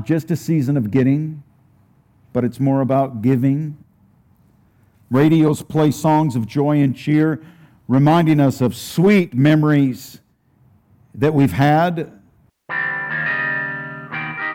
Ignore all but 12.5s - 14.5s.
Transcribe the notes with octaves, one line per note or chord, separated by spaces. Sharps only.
D3 E3 G3 C4
D#2 D#3 F3 A#3
D#2 C#3 G3 D#5
D#2 B2 D#3 G4 G5
D#4 G4 A#4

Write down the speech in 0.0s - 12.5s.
just a season of getting, but it's more about giving. Radios play songs of joy and cheer, reminding us of sweet memories that we've had,